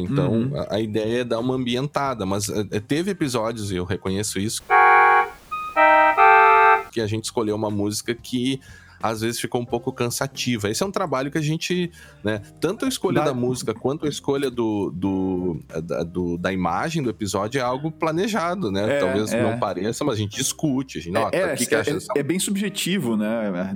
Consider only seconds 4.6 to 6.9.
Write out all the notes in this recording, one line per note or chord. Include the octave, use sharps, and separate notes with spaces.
F#4 G#4 A#4 F#5 G5
D#6
D#4 D#5 E5 G5 E6
G4 A4 F5 G5 D#6 E6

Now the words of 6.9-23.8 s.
que a gente escolheu uma música que às vezes ficou um pouco cansativa. Esse é um trabalho que a gente, né, tanto a escolha da, da música quanto a escolha do, do, da, do, da imagem do episódio é algo planejado, né? É, Talvez é. não pareça, mas a gente discute. A gente, é, é, que que é, é, bem subjetivo, né?